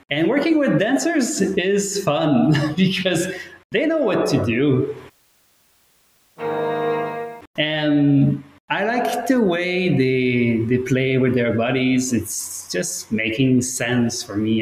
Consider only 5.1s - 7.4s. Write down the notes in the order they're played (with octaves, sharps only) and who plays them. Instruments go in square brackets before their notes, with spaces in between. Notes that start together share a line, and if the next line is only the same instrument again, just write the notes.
[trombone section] G#2 D#3 E3 [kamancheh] A#3